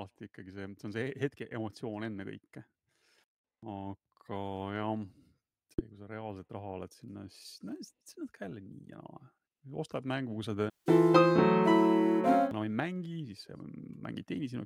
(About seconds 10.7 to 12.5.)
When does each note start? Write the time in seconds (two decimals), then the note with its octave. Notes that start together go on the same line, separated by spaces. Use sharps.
10.88 E3 F4 A4
11.13 E3 C5 D#6
11.35 F#3 A3
11.65 E4 E5 B5
12.24 C4 C#4 F5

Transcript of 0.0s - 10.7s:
alati ikkagi see, see on see hetke emotsioon ennekõike. aga jah, see, kui sa reaalselt raha oled sinna, siis no, see on ka jälle nii ja naa ostad mängu, kui sa teda